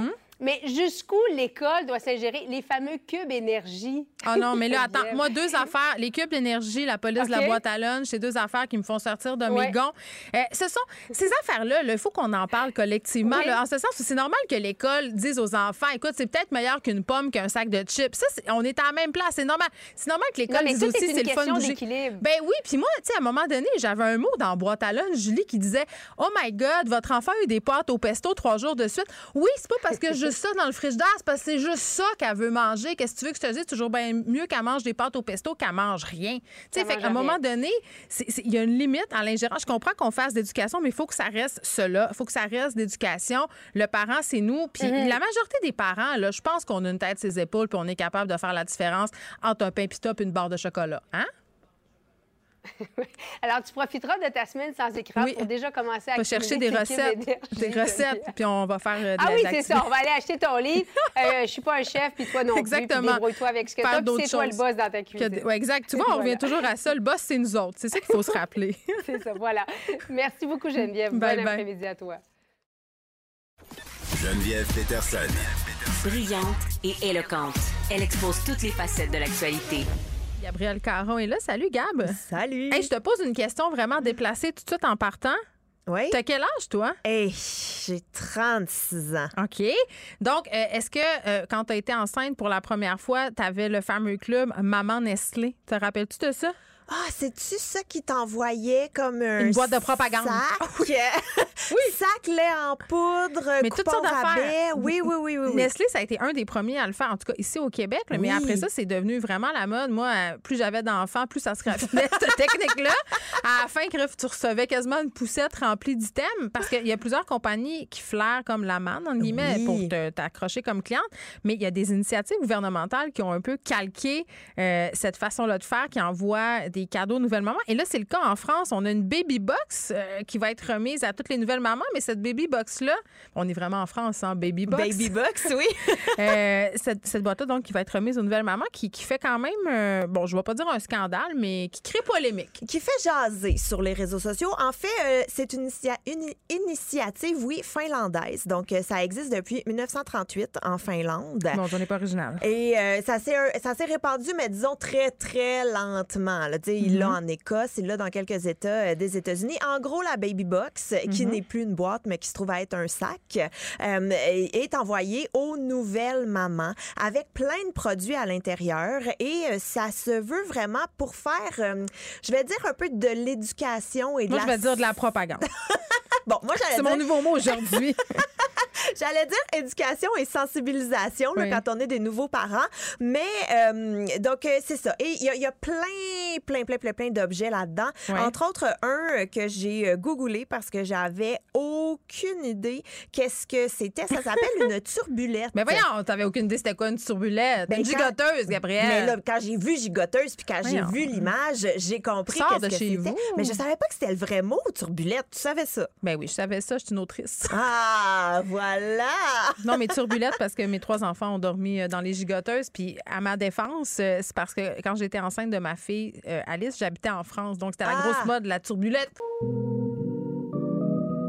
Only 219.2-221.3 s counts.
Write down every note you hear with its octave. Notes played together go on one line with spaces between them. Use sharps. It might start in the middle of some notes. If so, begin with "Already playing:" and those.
Already playing: A#4
B2 G#3 B3
D3 F#3 B3
D3 F3 G#3 B3 D5
D#5
F3 B3